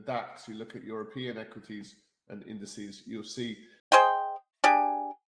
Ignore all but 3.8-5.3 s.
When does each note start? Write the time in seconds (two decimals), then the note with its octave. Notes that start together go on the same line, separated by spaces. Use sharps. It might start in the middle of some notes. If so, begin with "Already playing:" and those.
3.92 G#4 C5 D#5 G5
4.64 D4 G4 G#4